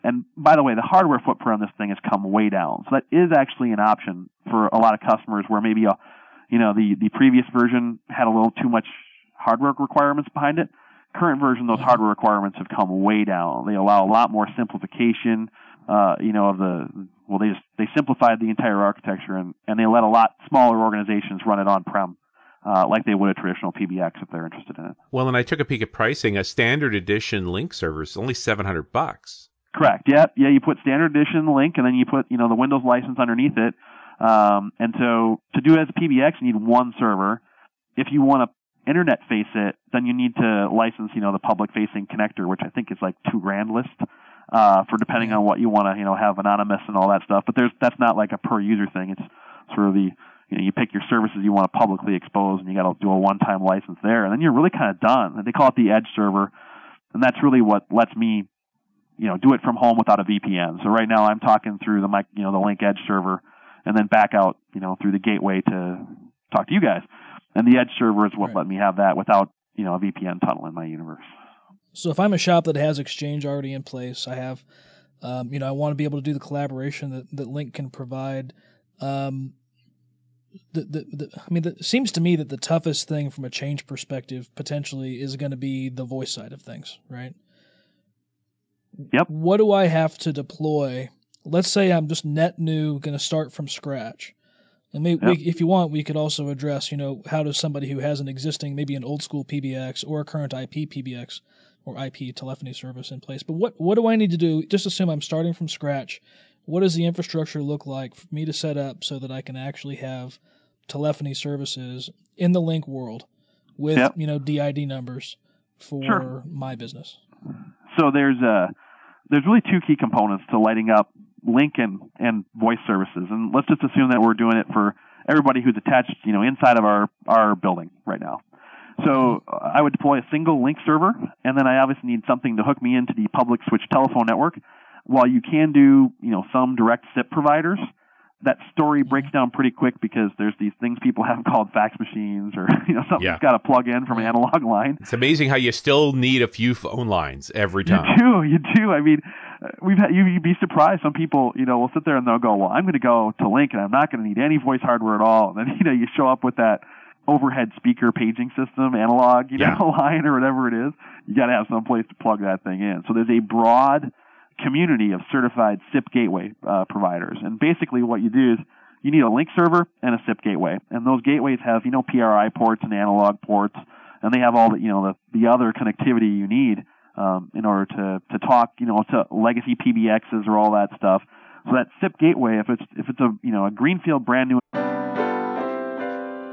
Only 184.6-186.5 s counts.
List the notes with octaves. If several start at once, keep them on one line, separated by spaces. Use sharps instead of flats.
C3 G3 B3 D4
G3 B3 D4 F4 A4
C4 E4 G4 C5
C4 G4 B4 D5 F5